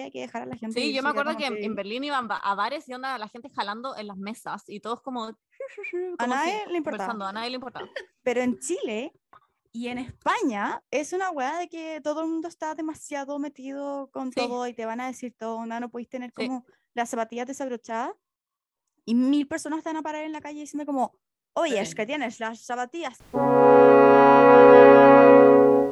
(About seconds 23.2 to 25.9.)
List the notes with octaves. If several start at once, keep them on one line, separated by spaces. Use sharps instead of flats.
C#3 B3 C#4 G#4 B4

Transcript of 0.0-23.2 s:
hay que dejar a la gente. Sí, irse", yo me acuerdo como que en, Berlín iban ba- a bares y onda la gente jalando en las mesas y todos como... A como nadie así, le importaba. a nadie le importaba. Pero en Chile y en España es una weá de que todo el mundo está demasiado metido con Sí. todo y te van a decir todo, onda, no podéis tener Sí. como las zapatillas desabrochadas y mil personas te van a parar en la calle diciendo como, oye, es Sí. que tienes las zapatillas